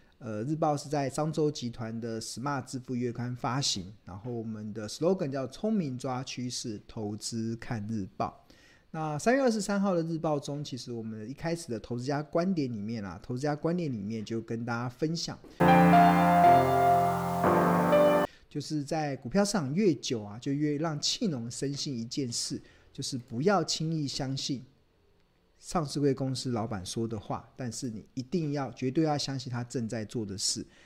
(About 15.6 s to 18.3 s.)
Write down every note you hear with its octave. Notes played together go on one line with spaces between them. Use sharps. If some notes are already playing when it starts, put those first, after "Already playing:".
Already playing: F2 D3 F3 C5
G5
F5
F2 C3 F3 F5
G1 G2 D3 F3
D5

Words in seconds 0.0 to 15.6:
呃日报是在商周集团的 Smart 致富月刊发行，然后我们的 slogan 叫“聪明抓趋势，投资看日报”。那三月二十三号的日报中，其实我们一开始的投资家观点里面啊，投资家观点里面就跟大家分享，